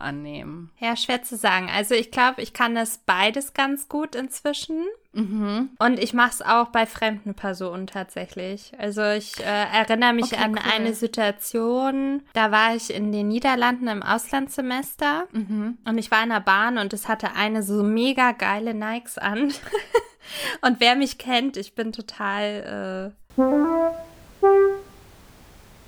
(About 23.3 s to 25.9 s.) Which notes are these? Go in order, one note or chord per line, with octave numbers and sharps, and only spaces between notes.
C4
D4
E4
G4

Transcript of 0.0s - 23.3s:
annehmen? Ja, schwer zu sagen. Also ich glaube, ich kann das beides ganz gut inzwischen. Mhm. Und ich mache es auch bei fremden Personen tatsächlich. Also ich äh, erinnere mich okay, an cool. eine Situation, da war ich in den Niederlanden im Auslandssemester mhm. und ich war in der Bahn und es hatte eine so mega geile Nikes an. und wer mich kennt, ich bin total,